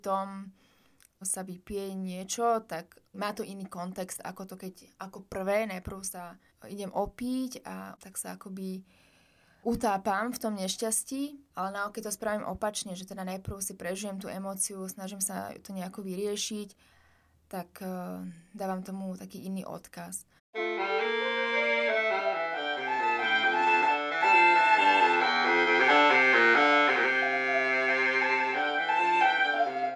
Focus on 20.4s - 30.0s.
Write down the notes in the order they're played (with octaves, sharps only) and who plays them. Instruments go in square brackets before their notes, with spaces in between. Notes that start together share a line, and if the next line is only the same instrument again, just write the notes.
[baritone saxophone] A3 [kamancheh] F4
[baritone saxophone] G3
[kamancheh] A4
[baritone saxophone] A#3
[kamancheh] C5
D5
[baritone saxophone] A3 [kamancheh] E5
[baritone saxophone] G3
[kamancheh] E5
[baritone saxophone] E3
[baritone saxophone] D3 [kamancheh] G5
[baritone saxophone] C3
[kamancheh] A5
[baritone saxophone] A#2
[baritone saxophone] A2 [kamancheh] G5
[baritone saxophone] F2
[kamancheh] A5
[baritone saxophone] F2
E3
D3
E3
[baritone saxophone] G3 [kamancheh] A5
[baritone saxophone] F3
E3
G2
F2
[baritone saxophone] E2 [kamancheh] G5
[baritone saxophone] F2
[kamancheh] G5
[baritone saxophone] F2
C3
[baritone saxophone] D3 [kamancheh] A5
[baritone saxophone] C3
[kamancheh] G5
[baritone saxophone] A#2
[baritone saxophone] D3 [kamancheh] F5
[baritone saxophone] C3 [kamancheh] G5
[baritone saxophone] A#2
C3
[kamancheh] F5
E5
G5
A5
[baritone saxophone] D3 [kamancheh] G5
[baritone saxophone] E3
[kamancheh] A5
[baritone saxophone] F3
[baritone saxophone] E3 [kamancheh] G5
[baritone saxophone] D3
[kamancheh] F5
[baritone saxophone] C3